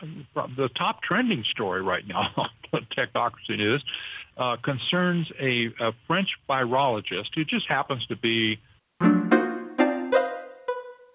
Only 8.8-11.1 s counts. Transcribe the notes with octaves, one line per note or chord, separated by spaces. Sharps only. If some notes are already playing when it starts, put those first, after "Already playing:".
F3 F#3 A3 D4
A#3 D#4 F4 F#4 C5
C4 D#4 F4 D5 F5 A5
B4 C5 D#5 F5
B4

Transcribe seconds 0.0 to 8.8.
the top trending story right now on technocracy news uh, concerns a, a, french virologist who just happens to be